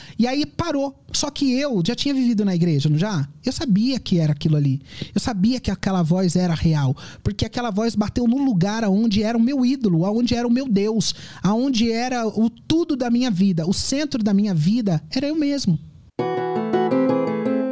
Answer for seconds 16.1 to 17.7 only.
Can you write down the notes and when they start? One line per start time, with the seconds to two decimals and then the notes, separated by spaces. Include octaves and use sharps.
16.19 E3 F#4
16.37 E3
16.56 A3
16.73 E3 F#4
16.91 C4 G4
17.09 E3 G#4
17.27 A3
17.45 C4